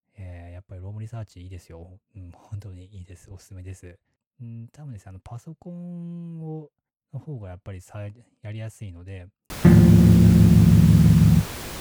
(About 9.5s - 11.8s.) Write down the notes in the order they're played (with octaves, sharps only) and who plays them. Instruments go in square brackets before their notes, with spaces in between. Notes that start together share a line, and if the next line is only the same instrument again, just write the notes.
[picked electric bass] G#1 D#2 A2 F3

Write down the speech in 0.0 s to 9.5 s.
えーやっぱり Roam Research いいですよ。うん、本当にいいです。おすすめです。うん、多分ですね、あの、パソコンを、の方がやっぱりさやりやすいので、